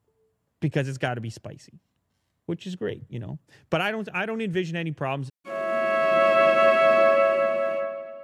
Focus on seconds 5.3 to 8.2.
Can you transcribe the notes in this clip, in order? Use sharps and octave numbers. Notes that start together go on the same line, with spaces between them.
C#5 E5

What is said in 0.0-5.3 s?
because it's got to be spicy, which is great, you know. But I don't I don't envision any problems.